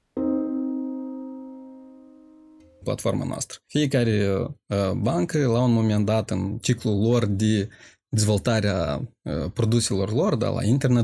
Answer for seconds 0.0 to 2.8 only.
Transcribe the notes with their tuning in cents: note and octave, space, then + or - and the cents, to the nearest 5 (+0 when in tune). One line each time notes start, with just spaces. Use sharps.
C4 +5 D#4 +5